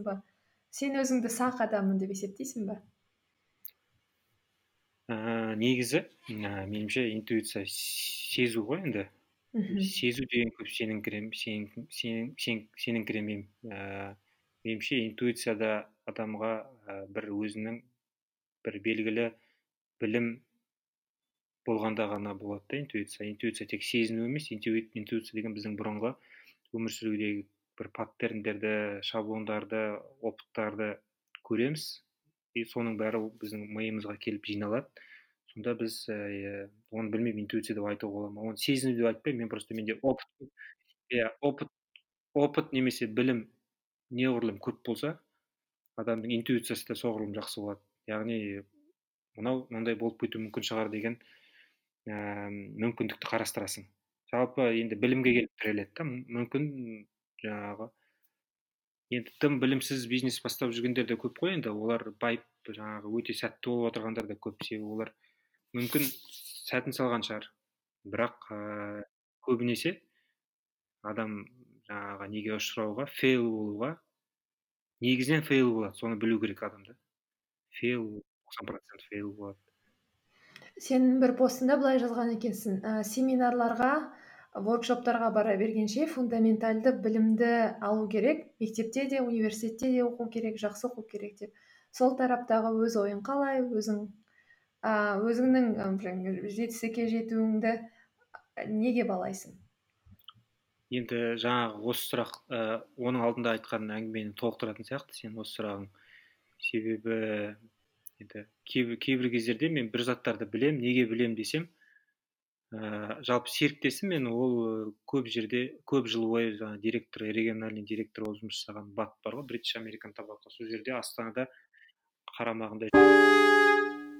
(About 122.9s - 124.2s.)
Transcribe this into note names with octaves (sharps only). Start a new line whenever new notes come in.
D4 G4 G#4 F#5